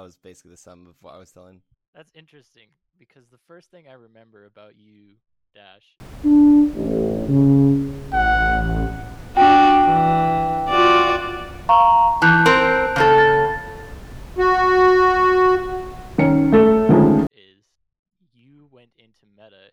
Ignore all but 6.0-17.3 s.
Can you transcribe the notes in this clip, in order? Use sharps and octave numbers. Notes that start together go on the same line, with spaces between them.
D4
A1
C#3
A1 F#5
D4 F#4 G5
E3
F4 F#4 D5
F5 A#5 C#6
E3 A5 F#6 G6
C4 A#4
C#3 A#3 A4
A6
F#4
D#3 C#4 C#7
A3 A4
D3 D#3 F3 G#3 A3 C#4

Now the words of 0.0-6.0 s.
was basically the sum of what I was telling. That's interesting because the first thing I remember about you, Dash,